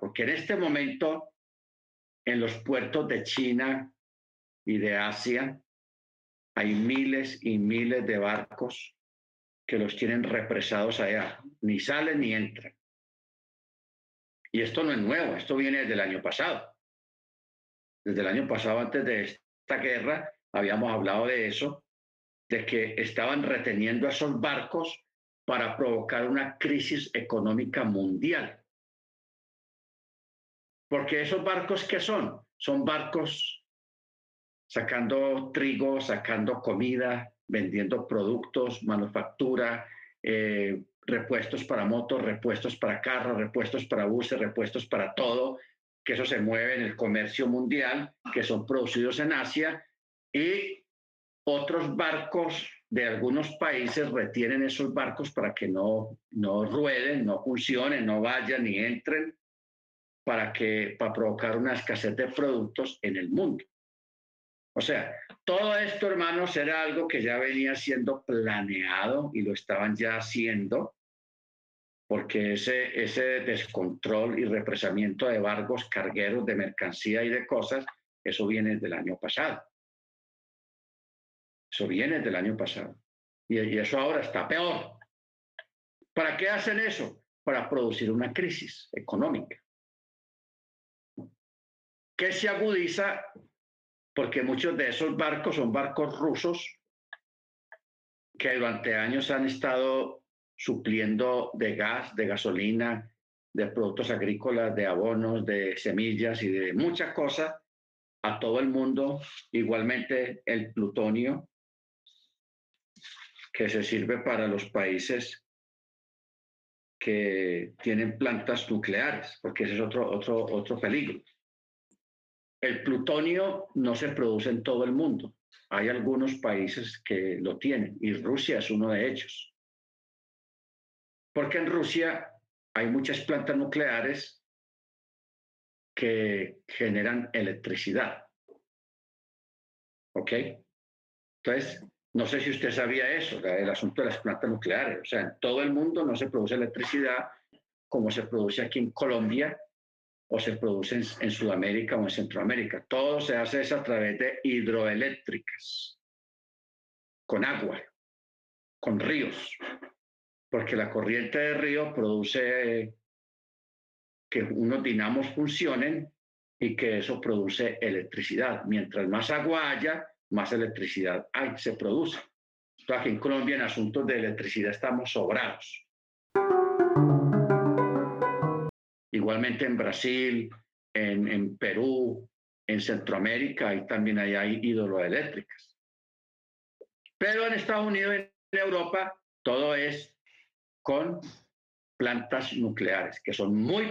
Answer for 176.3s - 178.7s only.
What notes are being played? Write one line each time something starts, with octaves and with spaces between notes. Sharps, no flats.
G4
F#4
F4
D3
C#3
G#3
G4
D4
B4
C#4
B4
D#3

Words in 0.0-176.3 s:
porque en este momento en los puertos de China y de Asia hay miles y miles de barcos que los tienen represados allá, ni salen ni entran. Y esto no es nuevo, esto viene desde el año pasado. Desde el año pasado, antes de esta guerra, habíamos hablado de eso, de que estaban reteniendo a esos barcos para provocar una crisis económica mundial. Porque esos barcos, ¿qué son? Son barcos sacando trigo, sacando comida, vendiendo productos, manufactura, eh, repuestos para motos, repuestos para carros, repuestos para buses, repuestos para todo, que eso se mueve en el comercio mundial, que son producidos en Asia, y otros barcos de algunos países retienen esos barcos para que no, no rueden, no funcionen, no vayan ni entren, para, que, para provocar una escasez de productos en el mundo. O sea, todo esto, hermanos, era algo que ya venía siendo planeado y lo estaban ya haciendo, porque ese, ese descontrol y represamiento de barcos cargueros de mercancía y de cosas, eso viene del año pasado. Eso viene del año pasado. Y, y eso ahora está peor. ¿Para qué hacen eso? Para producir una crisis económica que se agudiza porque muchos de esos barcos son barcos rusos que durante años han estado supliendo de gas, de gasolina, de productos agrícolas, de abonos, de semillas y de muchas cosas a todo el mundo. Igualmente el plutonio, que se sirve para los países que tienen plantas nucleares, porque ese es otro, otro, otro peligro. El plutonio no se produce en todo el mundo, hay algunos países que lo tienen y Rusia es uno de ellos. Porque en Rusia hay muchas plantas nucleares que generan electricidad. ¿Ok? Entonces, no sé si usted sabía eso, el asunto de las plantas nucleares. O sea, en todo el mundo no se produce electricidad como se produce aquí en Colombia o se produce en, Sudamérica o en Centroamérica. Todo se hace a través de hidroeléctricas, con agua, con ríos, porque la corriente de río produce que unos dinamos funcionen y que eso produce electricidad. Mientras más agua haya, más electricidad hay, se produce. aquí en Colombia en asuntos de electricidad estamos sobrados.